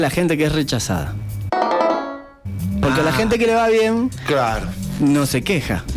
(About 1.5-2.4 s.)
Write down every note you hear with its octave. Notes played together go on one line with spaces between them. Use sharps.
F#4
A#3
F3
E4
C#4